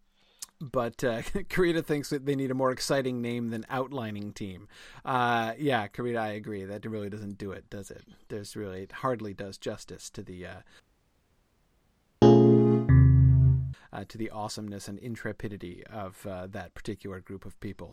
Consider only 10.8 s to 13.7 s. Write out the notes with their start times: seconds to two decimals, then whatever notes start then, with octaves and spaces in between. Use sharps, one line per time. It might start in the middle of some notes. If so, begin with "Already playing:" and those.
12.22 B2 A3 C#4 F4 G#4
12.89 D#2 C3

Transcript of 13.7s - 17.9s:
uh to the awesomeness and intrepidity of uh, that particular group of people.